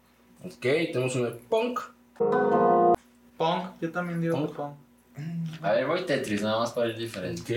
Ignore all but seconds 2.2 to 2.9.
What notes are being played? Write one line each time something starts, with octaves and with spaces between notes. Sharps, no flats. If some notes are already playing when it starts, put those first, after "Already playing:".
Already playing: G#2 D#3 F#3
B3
A#2 F3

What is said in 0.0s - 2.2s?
Ok, tenemos uno de Pong.